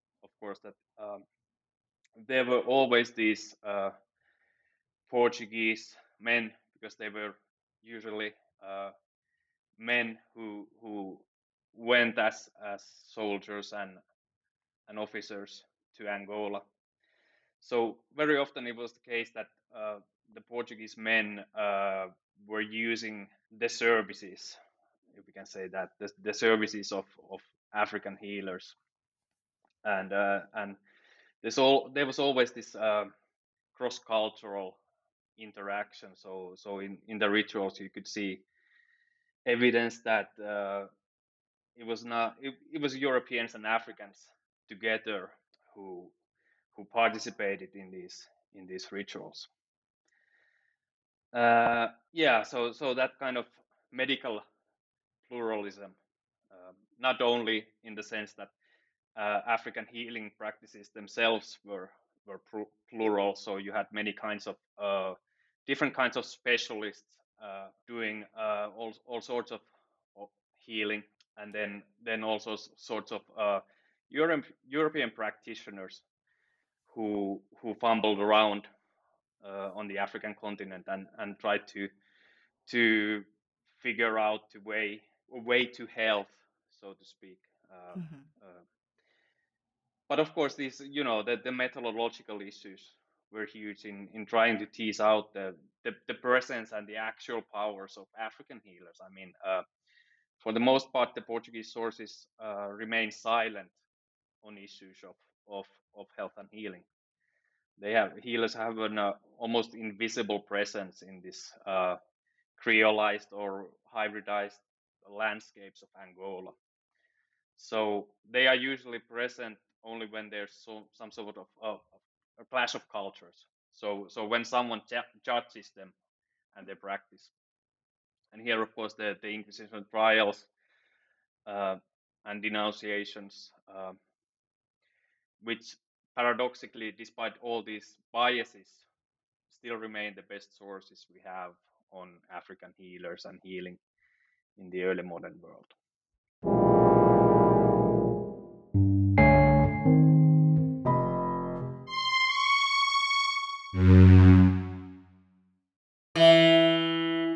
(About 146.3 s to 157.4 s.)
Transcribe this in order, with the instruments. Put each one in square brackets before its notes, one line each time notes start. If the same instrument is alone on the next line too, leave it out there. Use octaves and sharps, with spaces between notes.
[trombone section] B1 F2 A#2 E3 G3 G#3
[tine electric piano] G2
C2 D3 A3 C#5 G#5 C7
D#3 C4
[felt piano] F1 D#5 B5
[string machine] C6
C#6
F#2
[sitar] E3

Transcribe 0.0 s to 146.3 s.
of course, that um, there were always these uh, Portuguese men because they were usually uh, men who who went as as soldiers and and officers to Angola. So very often it was the case that uh, the Portuguese men uh, were using the services, if we can say that, the, the services of, of African healers, and uh, and there's all there was always this uh, cross cultural interaction. So so in in the rituals you could see evidence that uh, it was not it, it was Europeans and Africans together who who participated in these in these rituals. Uh, yeah, so so that kind of medical pluralism, um, not only in the sense that uh, African healing practices themselves were were plural, so you had many kinds of uh, different kinds of specialists uh, doing uh, all all sorts of, healing, and then then also sorts of Europe, European practitioners who who fumbled around on the African continent and and tried to to figure out the way a way to health, so to speak. Uh, mm-hmm. uh, but of course, these you know the, the methodological issues were huge in in trying to tease out the the, the presence and the actual powers of African healers. I mean, uh, for the most part, the Portuguese sources uh, remain silent on issues of of of health and healing. They have healers have an uh, almost invisible presence in this uh, creolized or hybridized landscapes of Angola. So they are usually present only when there's so, some sort of uh, a clash of cultures. So so when someone judges them and their practice, and here of course the the Inquisition trials uh, and denunciations uh, which paradoxically, despite all these biases, still remain the best sources we have on African healers and healing in the early modern world.